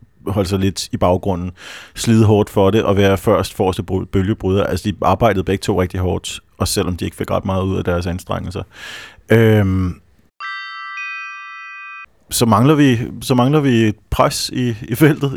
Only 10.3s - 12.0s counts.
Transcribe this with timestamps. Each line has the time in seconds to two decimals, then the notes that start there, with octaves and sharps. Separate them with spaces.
10.40 D6 E6 G6 B6
10.97 D#7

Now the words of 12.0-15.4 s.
så mangler vi så mangler vi et pres i, i feltet.